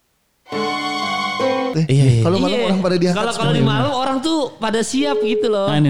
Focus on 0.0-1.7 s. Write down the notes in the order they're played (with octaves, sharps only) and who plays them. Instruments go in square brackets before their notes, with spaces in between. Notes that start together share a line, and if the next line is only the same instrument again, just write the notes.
[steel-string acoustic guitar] D3 G#3 [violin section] F#5 C6 C#6
[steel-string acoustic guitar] G2
C4 B4